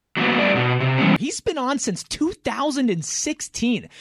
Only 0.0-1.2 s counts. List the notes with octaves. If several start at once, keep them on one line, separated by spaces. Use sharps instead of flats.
F#3 A#3 B3
G2 A3 D5
B2
C3
E3 G3 G#3 B3 C#4